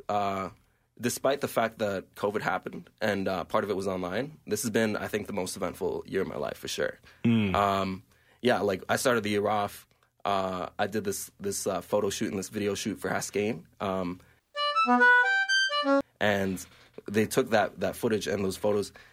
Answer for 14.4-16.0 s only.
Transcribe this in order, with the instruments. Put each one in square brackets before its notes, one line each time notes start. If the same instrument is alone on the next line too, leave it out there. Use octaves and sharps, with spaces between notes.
[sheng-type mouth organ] D5
E6
B3
B4
G5
G6
D5
C#4